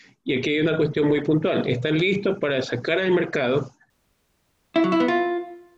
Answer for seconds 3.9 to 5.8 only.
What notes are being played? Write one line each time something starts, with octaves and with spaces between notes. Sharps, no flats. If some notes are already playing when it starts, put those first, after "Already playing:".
E4
F#3
E4
B3
F4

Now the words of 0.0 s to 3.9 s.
Y aquí hay una cuestión muy puntual. Están listos para sacar al mercado